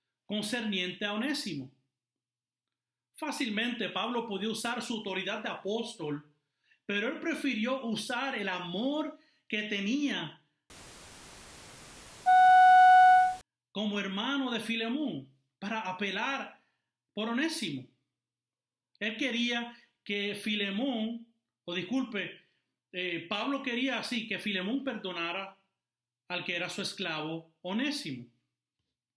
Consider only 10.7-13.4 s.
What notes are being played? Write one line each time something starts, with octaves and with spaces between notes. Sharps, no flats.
F#5